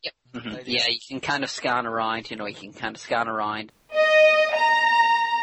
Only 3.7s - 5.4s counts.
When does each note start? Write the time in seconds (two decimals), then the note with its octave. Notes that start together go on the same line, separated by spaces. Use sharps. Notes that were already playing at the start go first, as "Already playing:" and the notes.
3.95 D#5
4.54 A#5